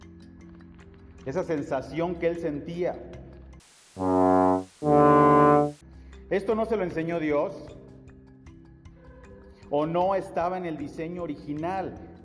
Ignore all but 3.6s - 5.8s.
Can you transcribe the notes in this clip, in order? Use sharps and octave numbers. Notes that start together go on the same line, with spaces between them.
F#2
D#2 D3